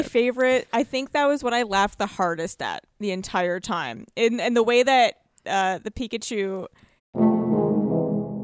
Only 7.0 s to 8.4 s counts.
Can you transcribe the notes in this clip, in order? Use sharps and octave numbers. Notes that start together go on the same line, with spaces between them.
F2 C3 F3 A3
G#2 D#3 G#3
E2 C3 E3 G#3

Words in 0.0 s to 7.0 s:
favorite. I think that was what I laughed the hardest at the entire time. And and the way that uh, the Pikachu,